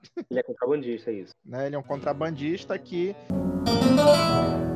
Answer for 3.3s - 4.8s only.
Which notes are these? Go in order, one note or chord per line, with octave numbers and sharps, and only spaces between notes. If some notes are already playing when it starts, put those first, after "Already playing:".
Already playing: G1 F2 C#3 F#3
A#1 A2 E3 G#3 A#3
C4
D4
F4
E4
F#1 E2 B2